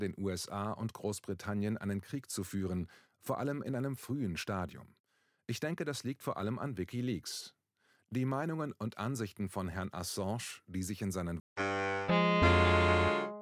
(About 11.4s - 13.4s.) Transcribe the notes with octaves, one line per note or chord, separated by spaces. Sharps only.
G2
F3 G#3
F2 D3 F#3 F4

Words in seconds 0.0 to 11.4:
den USA und Großbritannien, einen Krieg zu führen, vor allem in einem frühen Stadium. Ich denke, das liegt vor allem an Wikileaks. Die Meinungen und Ansichten von Herrn Assange, die sich in seinen